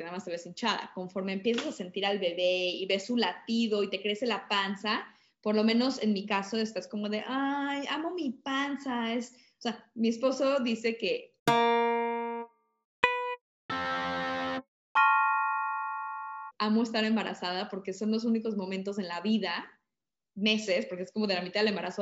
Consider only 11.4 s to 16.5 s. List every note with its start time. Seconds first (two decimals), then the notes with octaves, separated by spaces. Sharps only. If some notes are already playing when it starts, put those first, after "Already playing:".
11.47 A#3
13.04 B4
13.70 C4 A4
14.95 A5 C6 C#6 F6 A#6 D#7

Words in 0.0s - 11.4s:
nada más te ves hinchada. Conforme empiezas a sentir al bebé y ves su latido y te crece la panza, por lo menos en mi caso estás como de, ay, amo mi panza. Es, o sea, mi esposo dice que